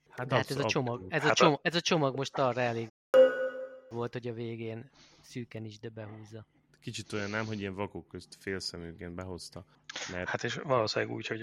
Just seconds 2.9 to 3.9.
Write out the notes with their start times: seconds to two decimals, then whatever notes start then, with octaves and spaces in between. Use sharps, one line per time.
3.14 C5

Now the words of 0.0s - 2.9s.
Hát, De hát ez, a csomag, ez, hát a csomag, ez a csomag most arra elég